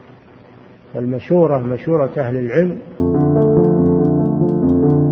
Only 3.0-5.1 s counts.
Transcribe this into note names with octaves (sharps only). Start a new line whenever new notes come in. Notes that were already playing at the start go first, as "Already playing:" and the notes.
Already playing: F2 D3 F3 A3
D3
A3
F3
F2
D3
A3
F3
F2
D3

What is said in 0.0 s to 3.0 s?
فالمشورة مشورة أهل العلم